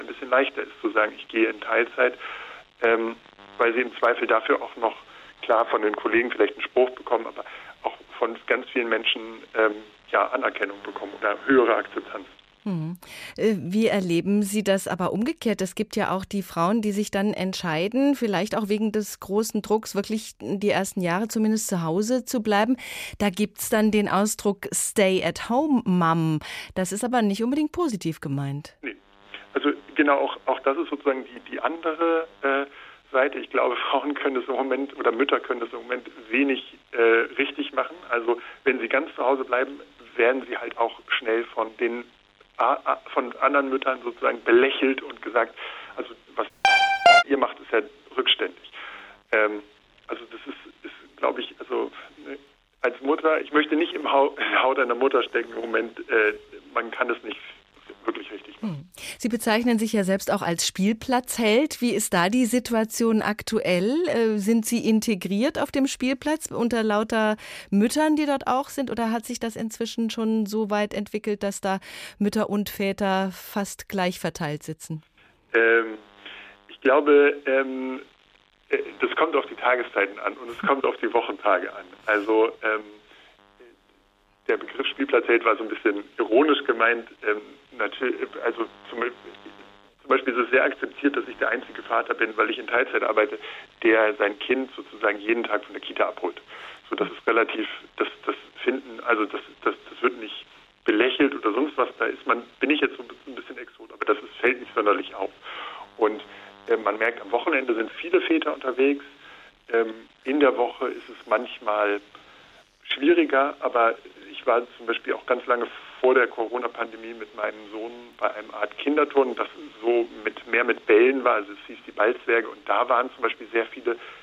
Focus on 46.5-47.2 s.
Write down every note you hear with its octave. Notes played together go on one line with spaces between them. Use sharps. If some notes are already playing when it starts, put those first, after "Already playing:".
G5
F5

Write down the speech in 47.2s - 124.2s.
ihr macht, ist ja rückständig. Ähm, also das ist, ist glaube ich, also ne, als Mutter, ich möchte nicht im Haut einer Mutter stecken im Moment, äh, man kann es nicht wirklich richtig machen. Hm. Sie bezeichnen sich ja selbst auch als Spielplatzheld. Wie ist da die Situation aktuell? Äh, sind Sie integriert auf dem Spielplatz unter lauter Müttern, die dort auch sind? Oder hat sich das inzwischen schon so weit entwickelt, dass da Mütter und Väter fast gleich verteilt sitzen? Ähm, ich glaube, ähm, äh, das kommt auf die Tageszeiten an und es kommt auf die Wochentage an. Also ähm, der Begriff Spielplatzheld war so ein bisschen ironisch gemeint. Ähm, natürlich, also zum, zum, Beispiel ist es sehr akzeptiert, dass ich der einzige Vater bin, weil ich in Teilzeit arbeite, der sein Kind sozusagen jeden Tag von der Kita abholt. So, das ist relativ, das, das finden, also das, das, das wird nicht belächelt oder sonst was. Da ist man, bin ich jetzt so ein bisschen exot, aber das ist, fällt nicht sonderlich auf. Und äh, man merkt, am Wochenende sind viele Väter unterwegs. Ähm, in der Woche ist es manchmal schwieriger, aber war zum Beispiel auch ganz lange vor der Corona-Pandemie mit meinem Sohn bei einem Art Kinderturnen, das so mit mehr mit Bällen war, also es hieß die Ballzwerge und da waren zum Beispiel sehr viele